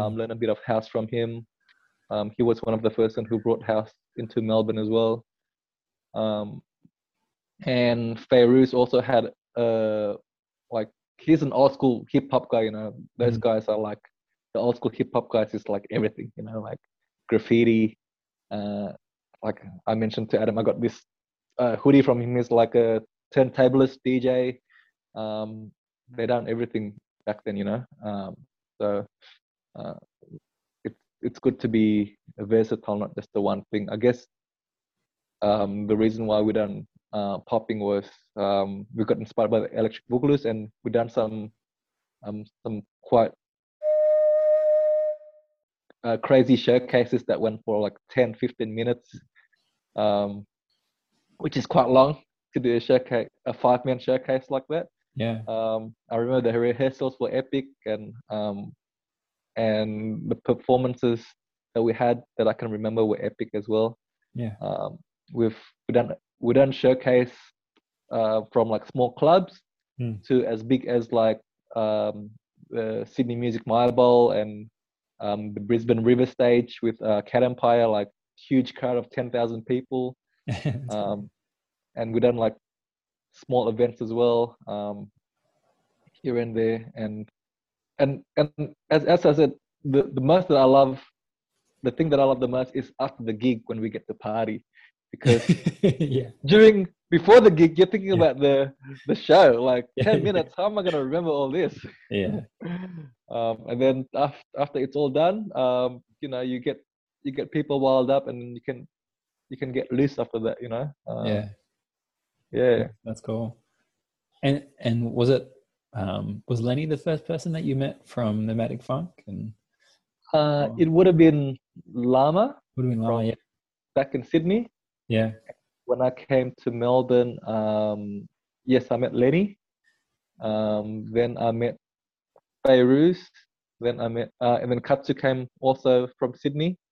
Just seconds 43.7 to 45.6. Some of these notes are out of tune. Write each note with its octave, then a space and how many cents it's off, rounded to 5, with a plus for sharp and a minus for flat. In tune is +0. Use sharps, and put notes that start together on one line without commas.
D#5 -30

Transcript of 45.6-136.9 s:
uh, crazy showcases that went for like 10, 15 minutes, um, which is quite long to do a showcase, a five man showcase like that. yeah. Um, I remember the rehearsals were epic, and um, and the performances that we had that I can remember were epic as well. Yeah. Um, we've we done we done showcase uh, from like small clubs Hmm. to as big as like um, the Sidney Myer Music Bowl and um, the Brisbane River Stage with uh, Cat Empire, like huge crowd of ten thousand people um, and we done like small events as well um, here and there and and and as, as I said the, the most that I love the thing that I love the most is after the gig when we get to party because yeah. during before the gig you're thinking Yeah. about the the show like Yeah, 10 yeah. minutes how am I gonna remember all this Yeah. um, and then after, after it's all done um, you know you get you get people wild up and you can you can get loose after that you know um, Yeah. yeah That's cool. And and was it um was Lenny the first person that you met from Nomadic Funk and Uh, Oh. it would have been Lama would have been Lama, From- yeah. back in Sydney. Yeah. When I came to Melbourne, um, yes, I met Lenny. Um, then I met Fairuz. Then I met, uh, and then Katsu came also from Sydney.